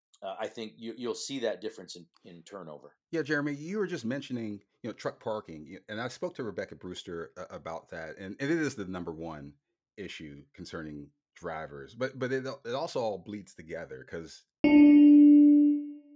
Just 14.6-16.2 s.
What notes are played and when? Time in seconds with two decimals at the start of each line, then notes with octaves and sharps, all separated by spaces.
14.64 D4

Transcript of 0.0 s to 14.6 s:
uh, I think you, will see that difference in, in turnover. Yeah, Jeremy, you were just mentioning you know truck parking, and I spoke to Rebecca Brewster uh, about that, and, and it is the number one issue concerning drivers, but but it it also all bleeds together because